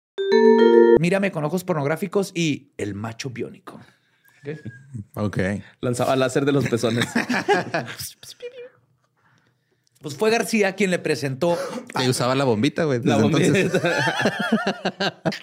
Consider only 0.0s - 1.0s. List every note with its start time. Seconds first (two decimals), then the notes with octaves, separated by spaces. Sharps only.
0.18 G4
0.32 A#3 A4
0.45 A4
0.59 F4 A#4
0.73 A4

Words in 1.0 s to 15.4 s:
Mírame con ojos pornográficos y El macho biónico. Ok. Ok. güey. Lanzaba láser de los pezones. Pues fue García quien le presentó Y usaba la bombita, güey. La bombita.